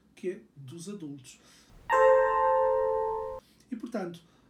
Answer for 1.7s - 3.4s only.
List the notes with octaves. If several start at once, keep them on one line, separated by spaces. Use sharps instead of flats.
A4 C5 A5 A#5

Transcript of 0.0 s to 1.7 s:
que é dos adultos.